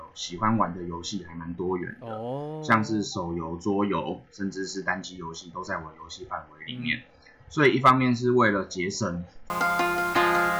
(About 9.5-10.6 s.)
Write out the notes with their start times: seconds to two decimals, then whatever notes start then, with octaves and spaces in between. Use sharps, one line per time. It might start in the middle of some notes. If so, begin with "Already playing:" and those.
Already playing: F3 G#3
9.61 F5
9.79 F4
9.98 F5
10.15 F3 G#3 F4
10.35 F5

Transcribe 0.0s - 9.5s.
喜欢玩的游戏还蛮多元的，像是手游、桌游，甚至是单机游戏都在我游戏范围里面。所以一方面是为了节省